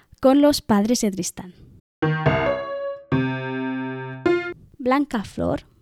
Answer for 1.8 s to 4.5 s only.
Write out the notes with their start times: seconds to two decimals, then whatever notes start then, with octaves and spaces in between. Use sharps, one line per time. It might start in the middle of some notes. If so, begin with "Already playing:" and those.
2.02 D#3
2.26 C2
2.46 C#5
3.12 C3
4.26 F4